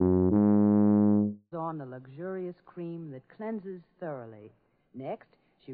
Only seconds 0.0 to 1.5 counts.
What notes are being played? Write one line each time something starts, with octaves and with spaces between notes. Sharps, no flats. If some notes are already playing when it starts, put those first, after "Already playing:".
Already playing: F#2
G#2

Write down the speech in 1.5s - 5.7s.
on the luxurious cream that cleanses thoroughly. Next, she